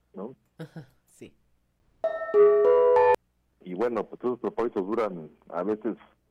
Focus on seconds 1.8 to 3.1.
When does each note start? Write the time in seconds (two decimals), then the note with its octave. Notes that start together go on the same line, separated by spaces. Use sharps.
2.04 E5
2.34 G#4
2.65 B4
2.96 A5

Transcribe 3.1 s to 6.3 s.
Y bueno, pues esos propósitos duran a veces